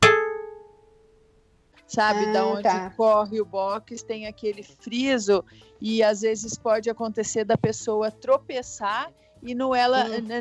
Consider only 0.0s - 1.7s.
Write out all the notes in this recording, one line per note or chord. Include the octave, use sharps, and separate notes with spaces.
G#4 A4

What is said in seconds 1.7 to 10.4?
sabe? Ah, da onde tá. corre o box, tem aquele friso, e às vezes pode acontecer da pessoa tropeçar e no, ela, uhum.